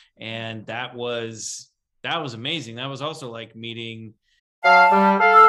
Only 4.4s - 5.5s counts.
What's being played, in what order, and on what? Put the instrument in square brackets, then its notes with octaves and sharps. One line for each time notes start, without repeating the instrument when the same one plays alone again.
[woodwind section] F#3 F5 [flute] A5
[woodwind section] G3
A4 F5
[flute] E6